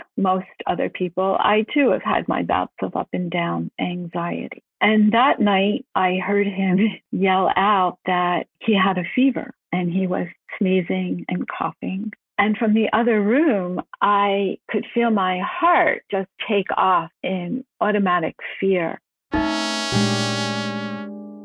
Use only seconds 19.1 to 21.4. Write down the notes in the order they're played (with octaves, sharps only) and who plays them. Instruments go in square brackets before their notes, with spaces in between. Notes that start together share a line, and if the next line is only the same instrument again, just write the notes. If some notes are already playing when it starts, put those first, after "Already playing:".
[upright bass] A3 C4 [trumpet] C#4 [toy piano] D#4 [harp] A#4 D#5 E5
[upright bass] A#2 A3 [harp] G#3 D4 G4